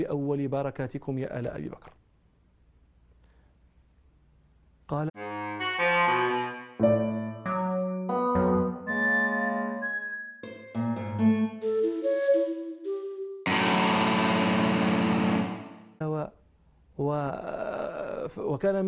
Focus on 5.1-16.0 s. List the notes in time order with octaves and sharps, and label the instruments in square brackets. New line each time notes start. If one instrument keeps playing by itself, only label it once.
[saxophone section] G#2
F#4
F3
B2
B2
[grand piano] A2 D5
[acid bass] F#3 [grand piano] D6
[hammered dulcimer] B3
[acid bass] F2 [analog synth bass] F#3
[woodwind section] C#3 G#3 A#3 [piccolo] A6
[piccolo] G#6
[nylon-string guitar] C5
A#2
G#2
A3
[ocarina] A4
E4
C#5
E4
G4
[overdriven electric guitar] F#2 A2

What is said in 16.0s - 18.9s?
و, و وكان